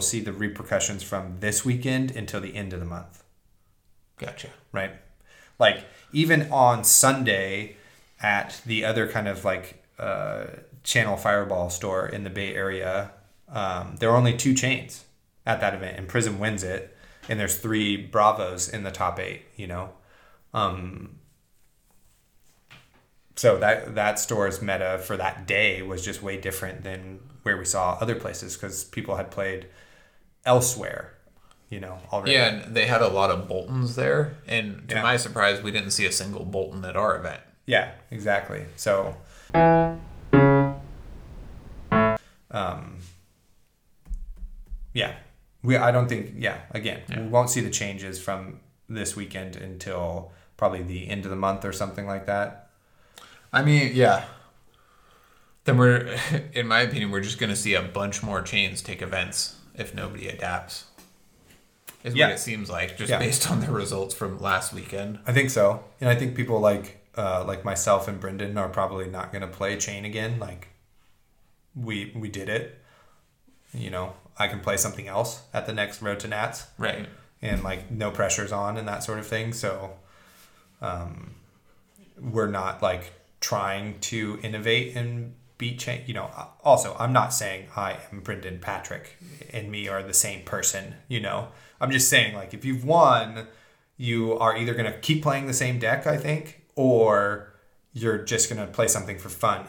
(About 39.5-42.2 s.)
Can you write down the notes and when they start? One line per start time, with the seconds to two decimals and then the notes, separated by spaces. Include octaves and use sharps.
39.54 E3
40.33 C#3
41.92 A2